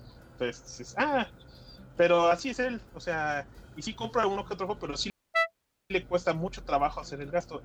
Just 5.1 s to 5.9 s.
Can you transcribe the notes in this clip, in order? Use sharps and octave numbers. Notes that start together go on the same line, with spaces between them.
E5